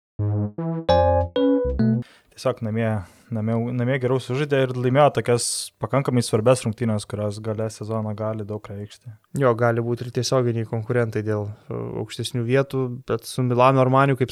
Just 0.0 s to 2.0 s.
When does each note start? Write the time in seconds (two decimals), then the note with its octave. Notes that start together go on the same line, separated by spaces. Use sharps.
0.19 G#2
0.58 E3
0.89 F2 C5 D5 G#5
1.36 C#4 B4
1.65 C2
1.79 B2 A3